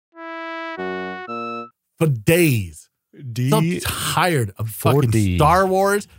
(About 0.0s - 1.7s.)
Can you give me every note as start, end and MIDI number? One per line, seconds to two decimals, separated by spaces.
0.15 0.78 64
0.78 1.14 42
0.78 1.28 66
1.28 1.61 46
1.28 1.66 88